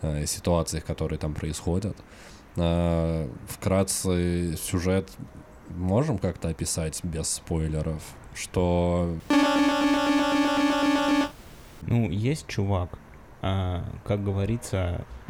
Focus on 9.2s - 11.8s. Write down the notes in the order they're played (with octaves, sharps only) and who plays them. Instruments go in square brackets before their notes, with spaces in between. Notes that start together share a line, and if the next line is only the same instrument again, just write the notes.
[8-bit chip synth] C#4 D4